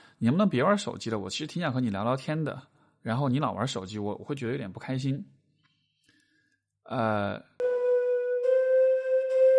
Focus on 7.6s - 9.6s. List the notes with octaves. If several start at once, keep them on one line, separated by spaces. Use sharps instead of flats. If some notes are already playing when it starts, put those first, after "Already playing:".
Already playing: B4
C5
C5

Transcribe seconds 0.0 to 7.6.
：“你能不能别玩手机了？我其实挺想和你聊聊天的。然后你老玩手机，我我会觉得有点不开心。”呃，